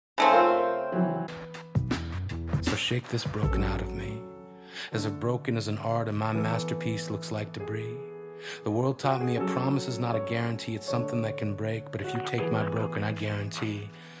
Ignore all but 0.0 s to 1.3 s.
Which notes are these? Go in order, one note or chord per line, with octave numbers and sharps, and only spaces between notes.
C#3 A3 C4
F4 A#4 C5
E3 F#3